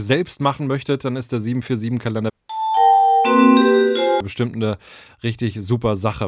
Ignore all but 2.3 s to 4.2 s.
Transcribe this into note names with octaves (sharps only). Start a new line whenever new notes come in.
A5
A#4 G5
A#3 C4 F#4 B4 C6
G4 B4
F4 C5 G#5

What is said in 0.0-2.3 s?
selbst machen möchtet, dann ist der 747-Kalender